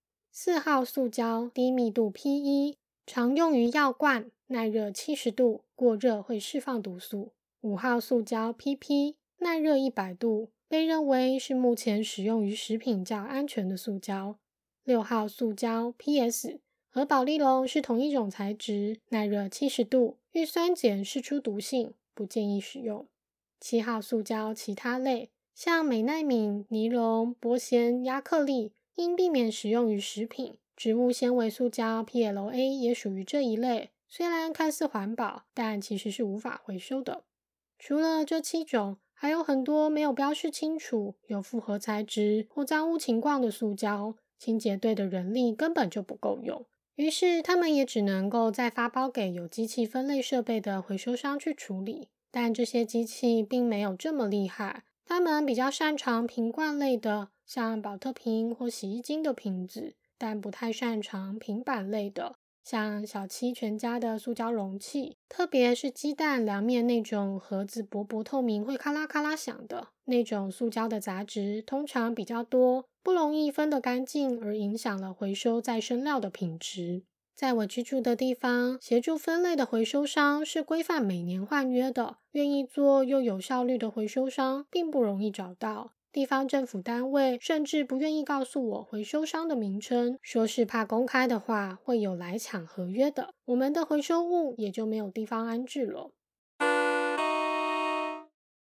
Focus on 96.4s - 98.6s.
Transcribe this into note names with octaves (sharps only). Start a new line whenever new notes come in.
D4 F4 B4
D#4 F#4 D#5 E5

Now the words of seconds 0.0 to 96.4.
四号塑胶低密度 PE 常用于药罐，耐热七十度，过热会释放毒素。五号塑胶 PP 耐热一百度。被认为是目前使用于食品较安全的塑胶。六号塑胶 PS 和保利龙是同一种材质，耐热七十度，遇酸碱释出毒性，不建议使用。七号塑胶其他类，像美奈敏、尼龙、玻纤、亚克力，应避免使用于食品。植物纤维塑胶 PLA 也属于这一类，虽然看似环保，但其实是无法回收的。除了这七种。还有很多没有标示清楚、有复合材质或脏污情况的塑胶，清洁队的人力根本就不够用，于是他们也只能够再发包给有机器分类设备的回收商去处理。但这些机器并没有这么厉害，他们比较擅长瓶罐类的，像宝特瓶或洗衣精的瓶子，但不太擅长平板类的。像小七全家的塑胶容器，特别是鸡蛋凉面那种盒子薄薄透明，会咔啦咔啦响的那种塑胶的杂质，通常比较多，不容易分得干净，而影响了回收再生料的品质。在我居住的地方，协助分类的回收商是规范每年换约的，愿意做又有效率的回收商，并不容易找到。地方政府单位甚至不愿意告诉我回收商的名称，说是怕公开的话会有来抢合约的，我们的回收物也就没有地方安置了。